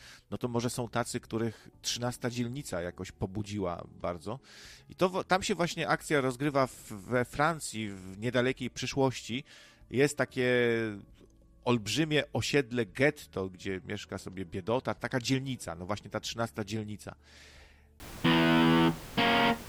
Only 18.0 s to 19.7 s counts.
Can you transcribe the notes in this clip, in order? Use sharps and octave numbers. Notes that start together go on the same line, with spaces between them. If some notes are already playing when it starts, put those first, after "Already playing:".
E2 E3
A#3 C#4